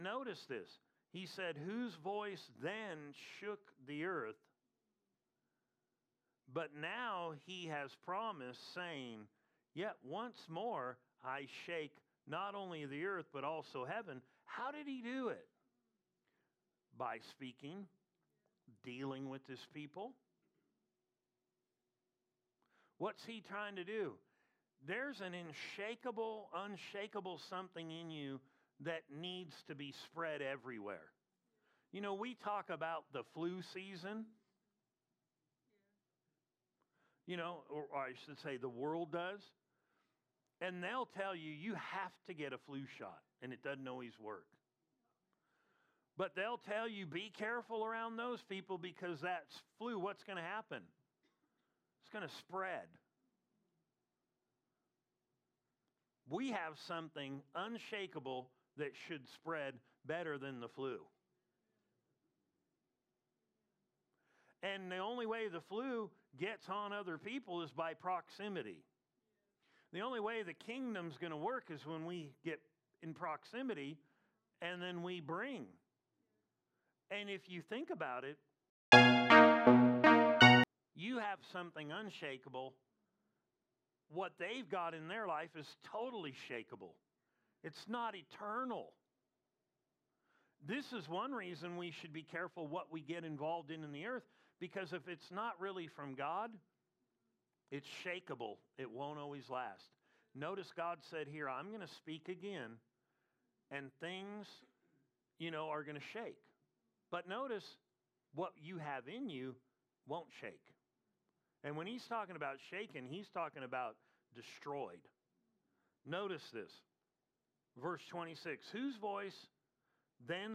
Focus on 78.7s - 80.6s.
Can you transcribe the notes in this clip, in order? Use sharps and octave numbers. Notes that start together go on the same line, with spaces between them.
B2 F5 G#5
A#3 D#4
B2
A#3 D#4
B2 F#5 A#5